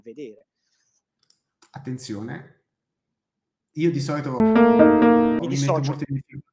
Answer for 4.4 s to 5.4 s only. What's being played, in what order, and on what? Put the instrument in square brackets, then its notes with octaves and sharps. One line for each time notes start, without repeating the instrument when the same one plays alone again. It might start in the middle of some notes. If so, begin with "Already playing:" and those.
Already playing: [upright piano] A3
[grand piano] A#3
[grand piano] A#3 [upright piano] D#4
[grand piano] A#3